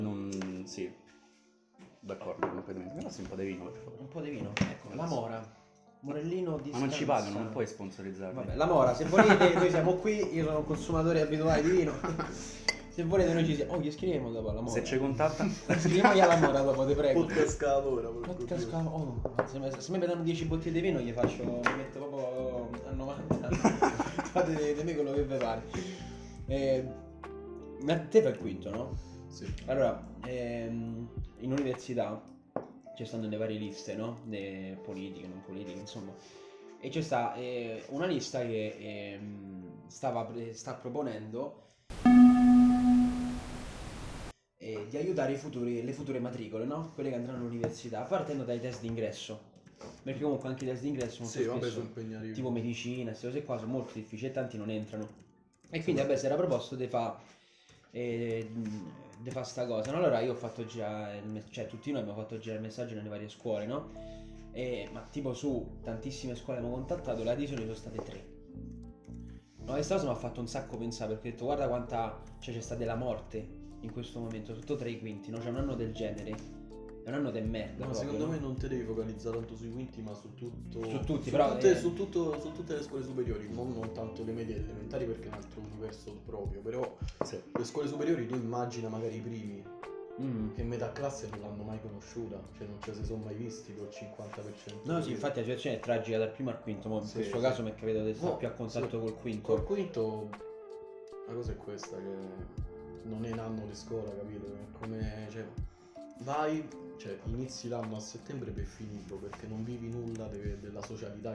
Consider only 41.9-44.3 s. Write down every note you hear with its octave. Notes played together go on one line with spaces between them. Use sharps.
B3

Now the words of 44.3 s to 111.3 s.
eh, di aiutare i futuri- le future matricole, no? Quelle che andranno all'università, partendo dai test d'ingresso. Perché comunque anche i test d'ingresso molto Sì, vabbè, spesso, impegnativi. tipo medicina, queste cose qua, sono molto difficili e tanti non entrano. E quindi, vabbè, si era proposto di fa eh, fa sta cosa. No, allora io ho fatto me- cioè tutti noi abbiamo fatto già il messaggio nelle varie scuole, no? E- ma tipo su tantissime scuole abbiamo contattato, le adesioni sono state tre. No, questa cosa mi ha fatto un sacco pensare perché ho detto guarda quanta, cioè c'è stata la morte in questo momento, sotto tre i quinti, no? C'è un anno del genere, è un anno di merda. No, proprio, secondo no? me non te devi focalizzare tanto sui quinti, ma su tutto. Su tutti, su però, Tutte, eh. su, tutto- su tutte le scuole superiori, non, non tanto le medie e le elementari perché è un altro universo proprio. Però Sì. le scuole superiori tu immagina magari i primi Mm. che metà classe non l'hanno mai conosciuta, cioè non ce si sono mai visti col 50%. No, sì, infatti la situazione è tragica dal primo al quinto, ma in Sì, questo sì. caso mi è capitato di stare No, più a contatto col quinto. Col quinto la cosa è questa che non è un anno di scuola, capito? Come cioè, vai, cioè inizi l'anno a settembre per finirlo perché non vivi nulla de- della socialità